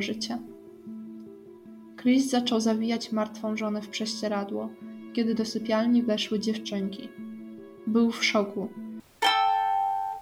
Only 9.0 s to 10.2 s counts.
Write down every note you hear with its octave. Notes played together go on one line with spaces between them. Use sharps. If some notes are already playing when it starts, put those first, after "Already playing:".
A4 G5 E6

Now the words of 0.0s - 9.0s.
życie. Chris zaczął zawijać martwą żonę w prześcieradło, kiedy do sypialni weszły dziewczynki. Był w szoku.